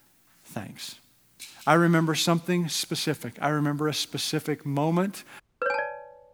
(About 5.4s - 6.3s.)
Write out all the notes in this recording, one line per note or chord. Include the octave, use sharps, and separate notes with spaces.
B4 C#5 D5 G#5 A5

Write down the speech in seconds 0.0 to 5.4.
thanks. I remember something specific. I remember a specific moment.